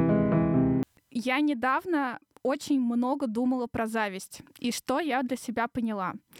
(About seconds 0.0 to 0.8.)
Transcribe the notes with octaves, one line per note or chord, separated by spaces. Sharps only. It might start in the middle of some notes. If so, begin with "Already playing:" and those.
Already playing: C3 E3
G#3
E3
C3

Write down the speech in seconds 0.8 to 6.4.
Я недавно очень много думала про зависть. И что я для себя поняла?